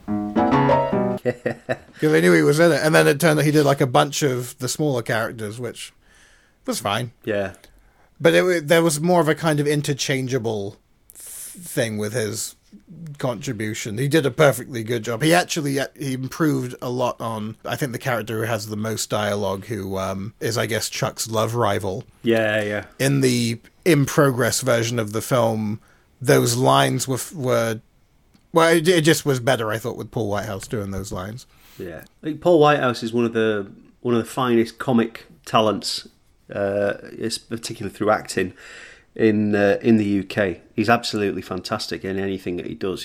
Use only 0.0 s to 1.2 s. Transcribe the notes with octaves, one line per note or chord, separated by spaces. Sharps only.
G#2
A#3 C4 E4 D5 F#5 G#5
C#3 B3 A5 C#6
B4 C#5 D#5 E5 A#5
B2 G3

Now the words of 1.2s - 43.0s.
Because I knew he was in it. And then it turned out he did like a bunch of the smaller characters, which was fine. Yeah. But it, there was more of a kind of interchangeable thing with his contribution. He did a perfectly good job. He actually he improved a lot on. I think the character who has the most dialogue, who um, is I guess Chuck's love rival Yeah, yeah. in the in progress version of the film. Those lines were were well, it, it just was better. I thought with Paul Whitehouse doing those lines. Yeah. I think Paul Whitehouse is one of the one of the finest comic talents, uh, particularly through acting in uh, in the UK. He's absolutely fantastic in anything that he does.